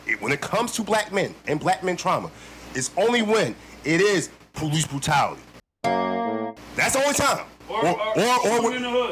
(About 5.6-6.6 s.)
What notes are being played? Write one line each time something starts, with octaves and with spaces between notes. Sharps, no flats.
F#2 A#3
A2